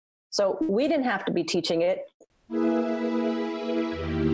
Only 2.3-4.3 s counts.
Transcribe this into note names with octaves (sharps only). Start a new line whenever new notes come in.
A#3 E4 G#4 B4 E5
E2 D#3 A#3 E4 G4